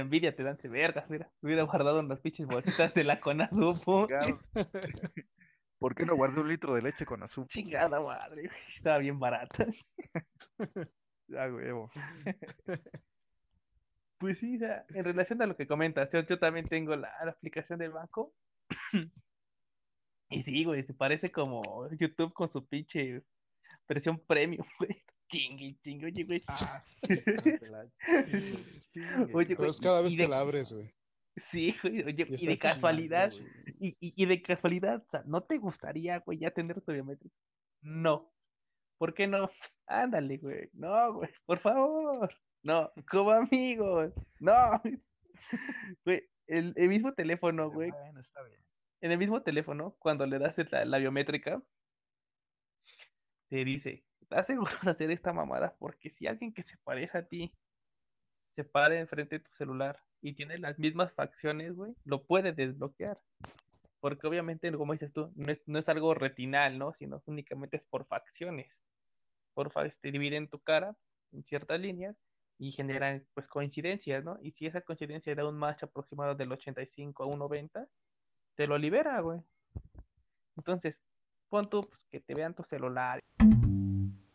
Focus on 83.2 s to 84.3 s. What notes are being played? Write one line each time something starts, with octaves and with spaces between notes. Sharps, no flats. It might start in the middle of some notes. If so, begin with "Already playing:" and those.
A3
A#2
G2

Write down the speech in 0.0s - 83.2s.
envidia te dan de vergas, mira. Hubiera guardado unas pinches bolsitas de la. Chingado. ¿Por qué no guardé un litro de leche con azúcar? Chingada madre, güey. Estaba bien barata. Ya, huevo. Pues sí, o sea, en relación a lo que comentas, yo, yo también tengo la, la aplicación del banco. Y sí, güey, se parece como YouTube con su pinche versión premium, güey. Chingue, chingue, oye, güey. Ah, sí. Oye, Pero güey, es cada y- vez que de- la abres, güey. Sí, güey, oye, Y y está de casualidad, chingando, y, y, y de casualidad, o sea, ¿no te gustaría, güey, ya tener tu biométrico? No. ¿Por qué no? Ándale, güey. No, güey, por favor. No, como amigos. No. Güey, el, el mismo teléfono, güey, Bueno, está bien. en el mismo teléfono, cuando le das la, la biométrica, te dice, ¿estás seguro de hacer esta mamada? Porque si alguien que se parece a ti se para enfrente de tu celular y tiene las mismas facciones, güey, lo puede desbloquear. Porque obviamente, como dices tú, no es, no es algo retinal, ¿no? Sino únicamente es por facciones. Por fa- te dividen tu cara en ciertas líneas y generan, pues, coincidencias, ¿no? Y si esa coincidencia da un match aproximado del 85 a un 90, te lo libera, güey. Entonces, pon tú pues, que te vean tu celular